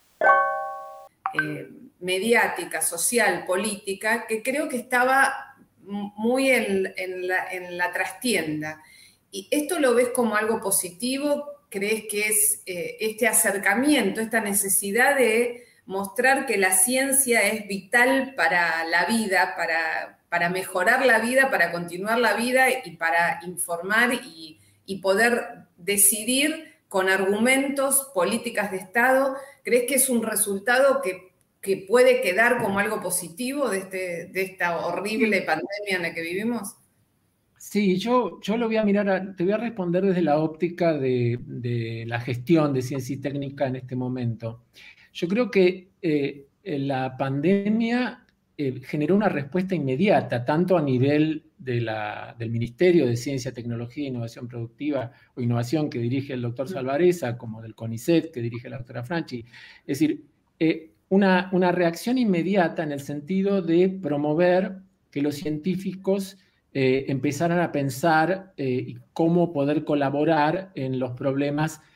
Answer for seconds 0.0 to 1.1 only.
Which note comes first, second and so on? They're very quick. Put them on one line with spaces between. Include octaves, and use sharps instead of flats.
D#5 C#5 G5 C#6